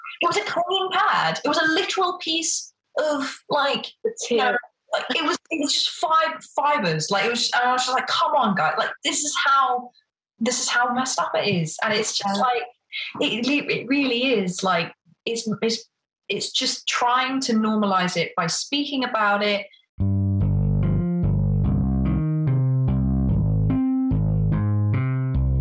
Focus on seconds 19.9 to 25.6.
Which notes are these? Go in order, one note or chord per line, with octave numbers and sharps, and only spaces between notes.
G2
G1
F3
G1
C2
D#3
C3
C2
G#1
C4
G#1
G#2
C3
C2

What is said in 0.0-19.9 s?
It was a clean pad. It was a literal piece of like, you know, like it was, it was just five fibers. Like it was, and I was just like, come on, guys. Like, this is how, this is how messed up it is. And it's just like, it, it really is like, it's, it's, it's just trying to normalize it by speaking about it